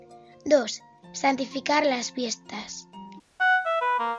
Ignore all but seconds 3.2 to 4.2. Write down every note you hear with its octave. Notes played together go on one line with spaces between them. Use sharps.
F#5
E5
B4
A#3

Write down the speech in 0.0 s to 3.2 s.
2. Santificar las fiestas.